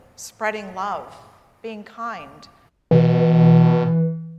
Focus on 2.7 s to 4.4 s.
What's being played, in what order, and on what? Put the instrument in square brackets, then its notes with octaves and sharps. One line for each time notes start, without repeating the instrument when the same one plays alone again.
[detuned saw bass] B2 [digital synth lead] E3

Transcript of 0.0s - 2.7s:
spreading love, being kind,